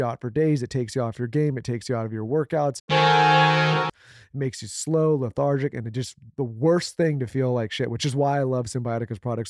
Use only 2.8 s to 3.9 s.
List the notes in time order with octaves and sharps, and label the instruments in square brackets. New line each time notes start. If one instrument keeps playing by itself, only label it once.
[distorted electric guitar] D#3 [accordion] F#4 A4 A#4 [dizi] C5 [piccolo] G#5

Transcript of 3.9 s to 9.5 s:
It makes you slow, lethargic, and it just the worst thing to feel like shit, which is why I love Cymbiotika's products